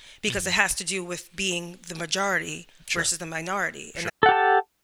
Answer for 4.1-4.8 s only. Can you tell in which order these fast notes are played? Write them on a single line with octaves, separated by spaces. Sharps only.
A4 F#5 G4 A5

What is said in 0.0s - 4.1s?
Because mm-hmm. it has to do with being the majority Sure. versus the minority and Sure.